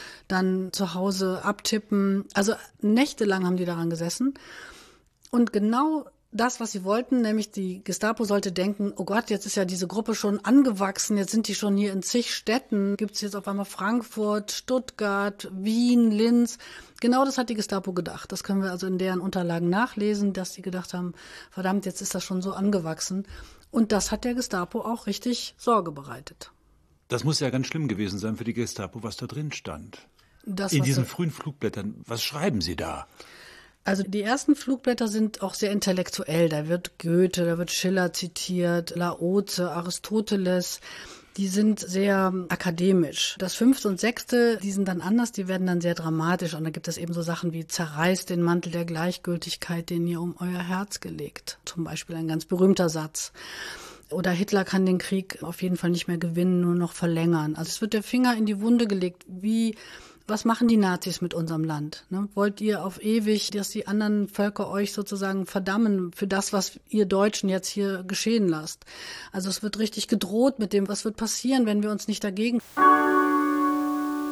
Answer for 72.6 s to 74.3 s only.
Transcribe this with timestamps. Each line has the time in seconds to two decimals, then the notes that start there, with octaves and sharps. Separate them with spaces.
72.77 D4 F#4 A4 C#5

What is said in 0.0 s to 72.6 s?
dann zu Hause abtippen. Also nächtelang haben die daran gesessen. Und genau das, was sie wollten, nämlich die Gestapo sollte denken, oh Gott, jetzt ist ja diese Gruppe schon angewachsen, jetzt sind die schon hier in zig Städten, gibt es jetzt auf einmal Frankfurt, Stuttgart, Wien, Linz. Genau das hat die Gestapo gedacht. Das können wir also in deren Unterlagen nachlesen, dass sie gedacht haben, verdammt, jetzt ist das schon so angewachsen. Und das hat der Gestapo auch richtig Sorge bereitet. Das muss ja ganz schlimm gewesen sein für die Gestapo, was da drin stand. Das, in diesen frühen Flugblättern, was schreiben Sie da? Also die ersten Flugblätter sind auch sehr intellektuell. Da wird Goethe, da wird Schiller zitiert, Laoze, Aristoteles. Die sind sehr akademisch. Das fünfte und sechste, die sind dann anders, die werden dann sehr dramatisch. Und da gibt es eben so Sachen wie zerreißt den Mantel der Gleichgültigkeit, den ihr um euer Herz gelegt. Zum Beispiel ein ganz berühmter Satz. Oder Hitler kann den Krieg auf jeden Fall nicht mehr gewinnen, nur noch verlängern. Also es wird der Finger in die Wunde gelegt, wie was machen die Nazis mit unserem Land? Ne? Wollt ihr auf ewig, dass die anderen Völker euch sozusagen verdammen für das, was ihr Deutschen jetzt hier geschehen lasst? Also es wird richtig gedroht mit dem, was wird passieren, wenn wir uns nicht dagegen